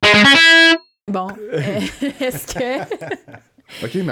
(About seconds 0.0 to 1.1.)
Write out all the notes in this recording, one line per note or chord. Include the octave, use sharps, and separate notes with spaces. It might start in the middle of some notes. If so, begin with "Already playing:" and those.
G#3
G#3
C#4
E4